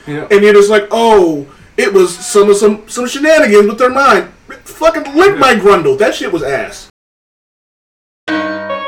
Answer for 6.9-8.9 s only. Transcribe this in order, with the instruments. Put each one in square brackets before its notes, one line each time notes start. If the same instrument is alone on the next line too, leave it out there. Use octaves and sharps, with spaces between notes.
[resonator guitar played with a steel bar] G2 D#4
[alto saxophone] C#5